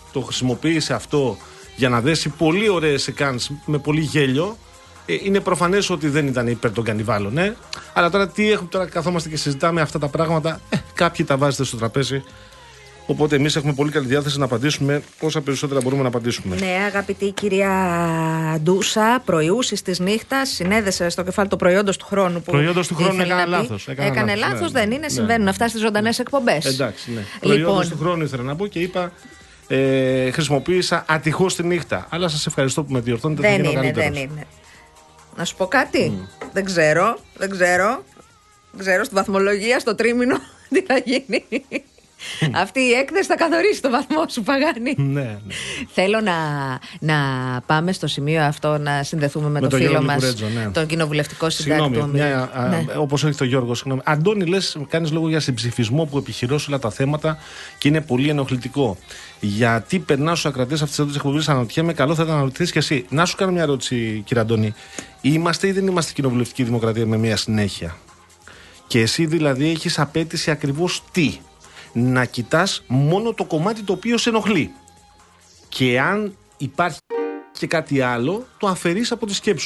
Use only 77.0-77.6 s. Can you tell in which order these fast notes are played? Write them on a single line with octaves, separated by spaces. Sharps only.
A#4 G4 D4 F4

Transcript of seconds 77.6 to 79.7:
και κάτι άλλο, το αφαιρείς από τη σκέψη